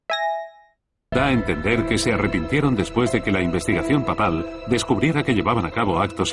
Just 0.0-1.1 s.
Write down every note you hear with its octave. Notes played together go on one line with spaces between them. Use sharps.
E5 G#5 A#6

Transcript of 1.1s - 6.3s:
da a entender que se arrepintieron después de que la investigación papal descubriera que llevaban a cabo actos